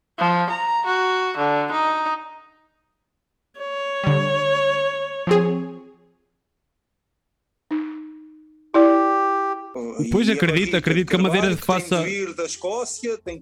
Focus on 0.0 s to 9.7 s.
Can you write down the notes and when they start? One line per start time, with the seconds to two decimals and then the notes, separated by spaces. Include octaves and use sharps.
0.19 F3
0.50 A#5
0.86 F#4
1.37 D3
1.72 D#4
3.60 C#5
4.04 D3 G3
5.27 F3 C4 G#4
7.71 D#4
8.74 E4 G4 D5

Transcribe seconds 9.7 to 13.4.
Pois, acredito, acredito de que a madeira carvalho faça- Tem que vir da Escócia, tem